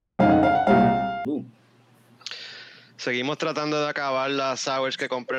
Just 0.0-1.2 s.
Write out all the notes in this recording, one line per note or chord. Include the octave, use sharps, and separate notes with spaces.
F2 C#3 G#3 D#4 F5
F#5
F5
F#5
C2 A#2 G#3 F5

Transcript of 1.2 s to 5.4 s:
tú? Seguimos tratando de acabar las sours que compré